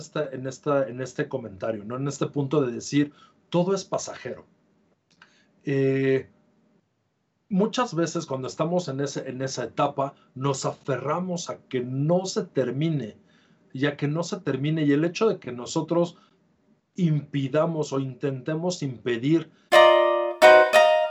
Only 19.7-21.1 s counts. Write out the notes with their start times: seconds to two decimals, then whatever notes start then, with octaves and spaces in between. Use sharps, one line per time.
19.72 F4 D5 D#5 A#5
20.42 D#4 F#4 B4 C5
20.73 D#5 F5 A#5